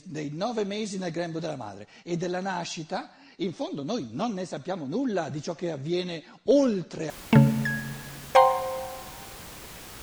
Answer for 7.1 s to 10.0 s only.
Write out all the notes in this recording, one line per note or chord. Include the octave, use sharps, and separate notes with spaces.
C#3 A3
G#6
C5 F#5 G5 A#5 C6